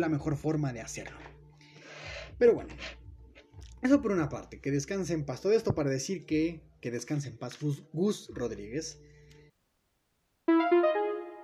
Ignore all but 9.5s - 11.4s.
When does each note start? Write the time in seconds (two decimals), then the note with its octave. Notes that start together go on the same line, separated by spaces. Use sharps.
10.48 E4
10.60 F5
10.71 F4
10.83 D#5
10.95 G#4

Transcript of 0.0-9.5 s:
la mejor forma de hacerlo. Pero bueno, eso por una parte, que descanse en paz. Todo esto para decir que, que descanse en paz Gus Rodríguez,